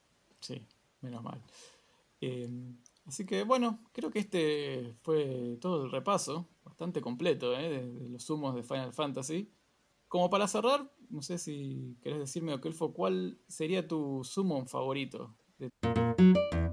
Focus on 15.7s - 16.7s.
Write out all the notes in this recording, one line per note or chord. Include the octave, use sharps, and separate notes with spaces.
A#2
A#2
F#3
D5
E2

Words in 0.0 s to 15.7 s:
Sí, menos mal. Em, así que, bueno, creo que este fue todo el repaso, bastante completo, ¿eh? de, los sumos de Final Fantasy. Como para cerrar, no sé si querés decirme, Okelfo, ¿cuál sería tu summon favorito de